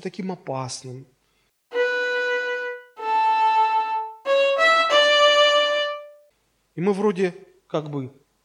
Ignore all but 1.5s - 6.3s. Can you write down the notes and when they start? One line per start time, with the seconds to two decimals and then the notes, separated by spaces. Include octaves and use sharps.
1.73 B4
3.00 A4
4.26 C#5
4.58 E5
4.90 D5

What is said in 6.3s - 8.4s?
И мы вроде как бы